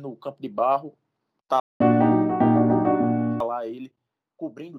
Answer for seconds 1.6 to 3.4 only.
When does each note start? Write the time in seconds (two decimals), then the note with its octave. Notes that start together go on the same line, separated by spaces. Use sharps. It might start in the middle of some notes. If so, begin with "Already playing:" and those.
1.80 A#2 D4 F#4
2.01 D#4 G4
2.11 F#3
2.29 F#4
2.40 A#2 D#4 G4
2.55 D4 F#4
2.70 F#3 D#4 G4
2.85 D4 F#4
3.00 A#2